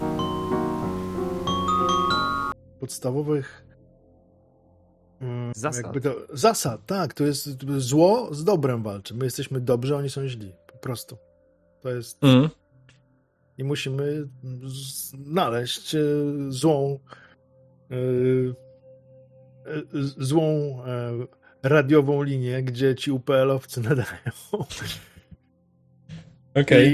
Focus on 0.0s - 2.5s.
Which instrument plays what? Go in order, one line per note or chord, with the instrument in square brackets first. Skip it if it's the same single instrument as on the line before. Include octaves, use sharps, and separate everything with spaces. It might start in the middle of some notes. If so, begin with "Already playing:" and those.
Already playing: [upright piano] F#2 D#3 A#3 D#4 F#4
[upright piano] F#2 [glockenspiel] C6
[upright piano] D#3 A#3 D#4 F#4
F#2
F3 C4 F#4
[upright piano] F#2 [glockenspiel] C#6
[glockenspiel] D#6
[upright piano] F3 C4 F#4
[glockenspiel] C#6
[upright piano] F#1 [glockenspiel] F6